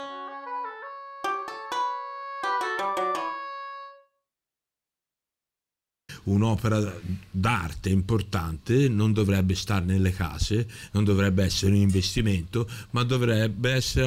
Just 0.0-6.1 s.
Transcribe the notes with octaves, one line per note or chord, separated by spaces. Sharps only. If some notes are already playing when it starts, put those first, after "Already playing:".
Already playing: C#4
F#4
C#5
B4
A4
C#5
G4
A4
B4
G4 B4
F#4 A4
G3 D5
F#3 D5
E3 C#5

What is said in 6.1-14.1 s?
un'opera d'arte importante non dovrebbe stare nelle case, non dovrebbe essere un investimento, ma dovrebbe essere